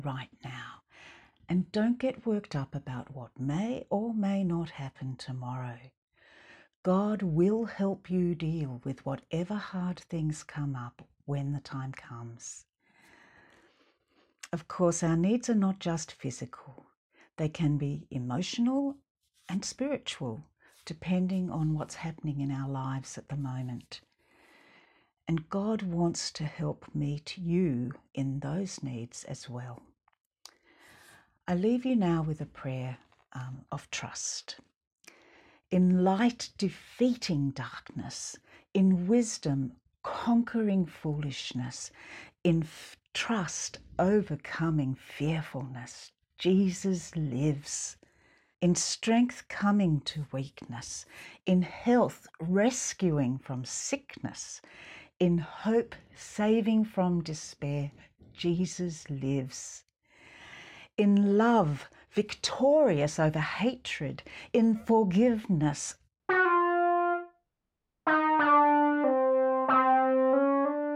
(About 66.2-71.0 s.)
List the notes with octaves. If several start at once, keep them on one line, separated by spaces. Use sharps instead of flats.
F#4
F4
D#4
D4
C4
C4
C#4
D4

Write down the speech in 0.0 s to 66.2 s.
right now and don't get worked up about what may or may not happen tomorrow. God will help you deal with whatever hard things come up when the time comes. Of course, our needs are not just physical, They can be emotional and spiritual, depending on what's happening in our lives at the moment. And God wants to help meet you in those needs as well. I leave you now with a prayer um, of trust. In light, defeating darkness, in wisdom, conquering foolishness, in f- trust, overcoming fearfulness. Jesus lives. In strength, coming to weakness. In health, rescuing from sickness. In hope, saving from despair. Jesus lives. In love, victorious over hatred. In forgiveness,